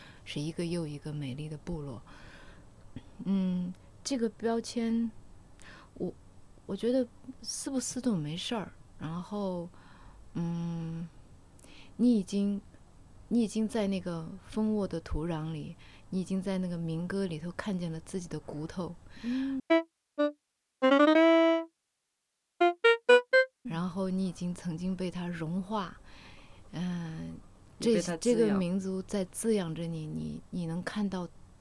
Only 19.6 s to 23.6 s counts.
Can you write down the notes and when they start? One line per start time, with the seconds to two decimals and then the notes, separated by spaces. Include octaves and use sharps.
19.70 E4
20.19 D4
20.83 C4
20.91 C#4
21.00 D4
21.07 D#4
21.15 E4
22.61 F4
22.85 A#4
23.09 B4
23.33 C5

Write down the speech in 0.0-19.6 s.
是一个又一个美丽的部落。嗯，这个标签，我我觉得撕不撕都没事儿。然后，嗯，你已经你已经在那个蜂窝的土壤里，你已经在那个民歌里头看见了自己的骨头，嗯。